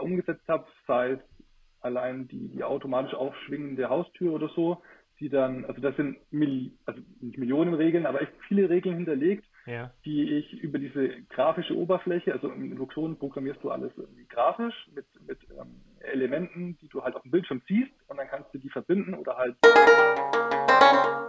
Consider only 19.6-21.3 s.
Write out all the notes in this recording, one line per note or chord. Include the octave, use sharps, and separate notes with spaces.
A#3 A#4
G#4
C#3 A#4
G3
C#3
A#3
C#3
G3 C4
C#3 C#4
C4
A#3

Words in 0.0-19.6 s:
umgesetzt habe, sei es allein die, die automatisch aufschwingende Haustür oder so, die dann, also das sind Mil also nicht Millionen Regeln, aber echt viele Regeln hinterlegt, ja. die ich über diese grafische Oberfläche, also in Luxon programmierst du alles irgendwie grafisch mit, mit ähm, Elementen, die du halt auf dem Bildschirm siehst und dann kannst du die verbinden oder halt